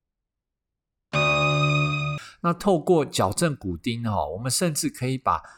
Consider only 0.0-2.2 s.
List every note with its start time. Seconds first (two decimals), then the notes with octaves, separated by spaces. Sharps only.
1.13 D2 D#6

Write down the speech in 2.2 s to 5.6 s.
那透过矫正骨钉哦，我们甚至可以把